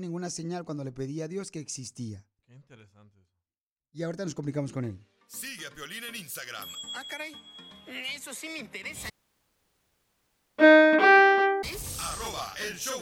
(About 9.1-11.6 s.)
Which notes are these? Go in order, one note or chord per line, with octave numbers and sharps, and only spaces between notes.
D#4
G4